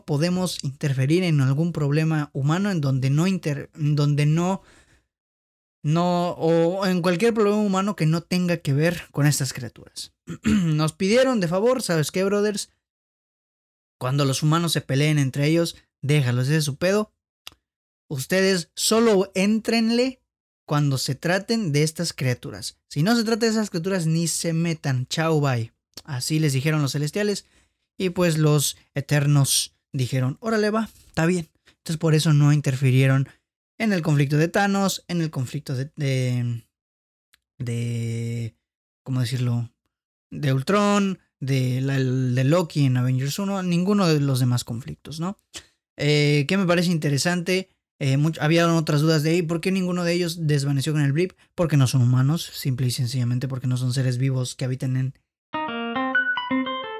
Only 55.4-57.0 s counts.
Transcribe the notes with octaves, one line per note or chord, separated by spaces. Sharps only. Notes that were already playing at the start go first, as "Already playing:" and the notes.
D#4
A#3
C4
F#6
B5
C4
C5
A4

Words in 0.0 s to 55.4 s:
podemos interferir en algún problema humano en donde no inter, donde no no o en cualquier problema humano que no tenga que ver con estas criaturas. Nos pidieron de favor, ¿sabes qué, brothers? Cuando los humanos se peleen entre ellos, déjalos, es su pedo. Ustedes solo entrenle cuando se traten de estas criaturas. Si no se trata de esas criaturas, ni se metan. Chao, bye. Así les dijeron los celestiales. Y pues los eternos dijeron, órale va, está bien. Entonces por eso no interfirieron en el conflicto de Thanos, en el conflicto de... de, de ¿Cómo decirlo? De Ultron, de, Loki en Avengers 1, ninguno de los demás conflictos, ¿no? Eh, ¿Qué me parece interesante? Eh, había otras dudas de ahí, ¿por qué ninguno de ellos desvaneció con el blip? Porque no son humanos, simple y sencillamente porque no son seres vivos que habitan en,